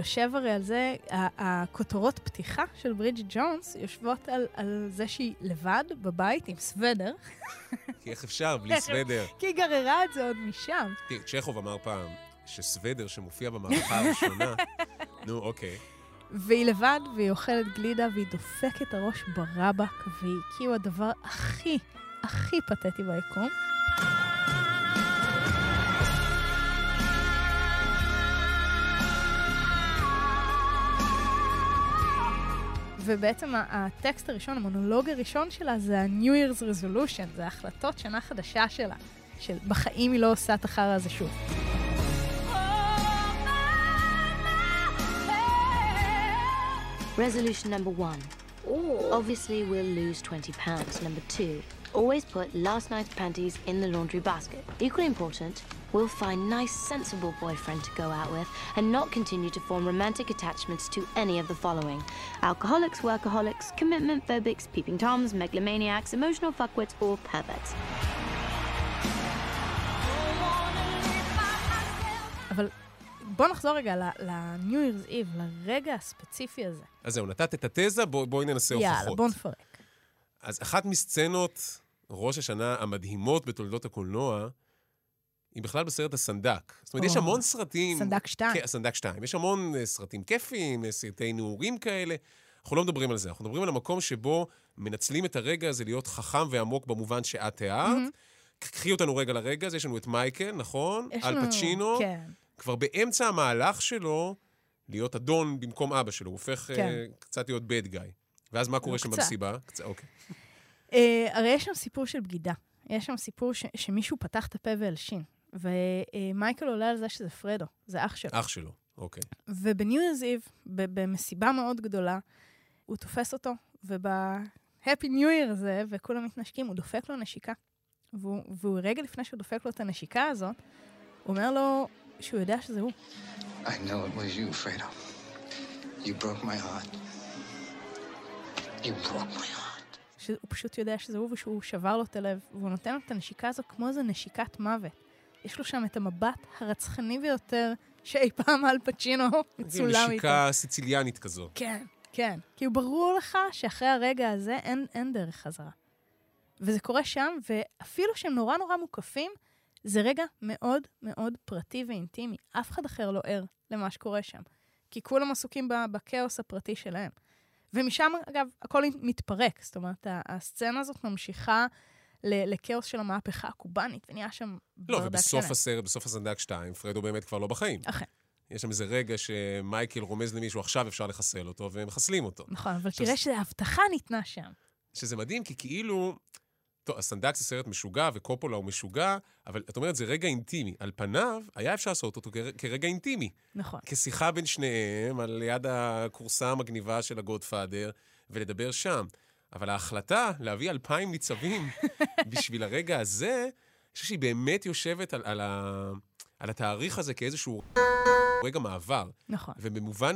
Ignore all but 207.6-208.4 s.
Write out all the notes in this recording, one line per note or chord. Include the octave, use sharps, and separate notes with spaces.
B3
B3